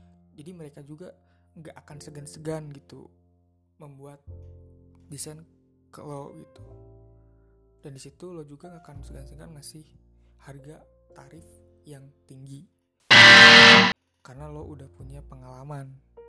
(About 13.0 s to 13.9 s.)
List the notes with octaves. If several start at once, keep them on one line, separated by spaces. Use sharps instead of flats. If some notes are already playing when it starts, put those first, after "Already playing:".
A#2 G3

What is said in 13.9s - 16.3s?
karena lo udah punya pengalaman